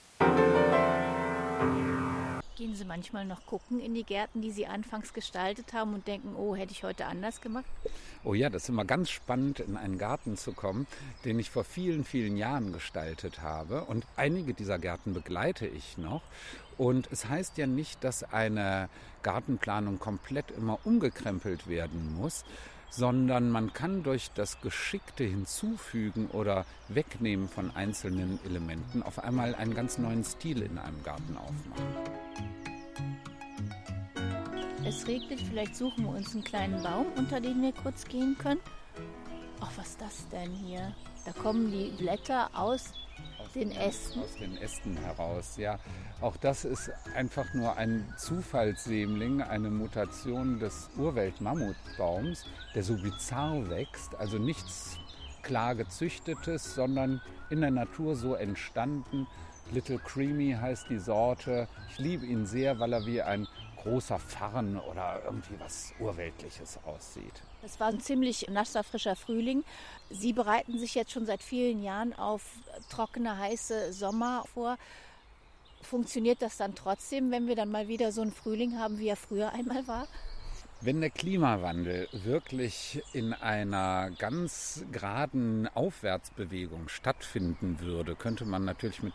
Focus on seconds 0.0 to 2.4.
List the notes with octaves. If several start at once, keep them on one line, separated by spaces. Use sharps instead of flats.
E2 D3 F3 C4 G4 A#4
A4 C5
A#4 D5
C5 E5
G1 F2 C3